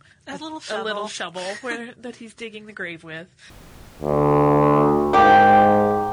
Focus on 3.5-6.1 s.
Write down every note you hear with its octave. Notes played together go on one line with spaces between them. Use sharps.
D2
G#2 A#3 G4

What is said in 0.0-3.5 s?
A little a little shovel. shovel where, that he's digging the grave with.